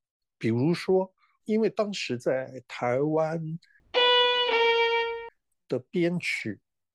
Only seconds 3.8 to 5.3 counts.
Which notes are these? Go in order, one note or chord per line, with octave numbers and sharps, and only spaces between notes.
B4
A#4